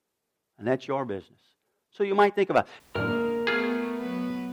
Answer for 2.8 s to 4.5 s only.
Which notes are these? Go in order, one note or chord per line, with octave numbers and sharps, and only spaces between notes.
F#2 A2 D3 G#3 A#3 A#4 F6
A3 B3 F4 G#4
F#3 B3 B4